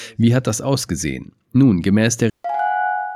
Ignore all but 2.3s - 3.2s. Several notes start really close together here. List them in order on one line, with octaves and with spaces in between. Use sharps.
F5 G#5 F#5 F#6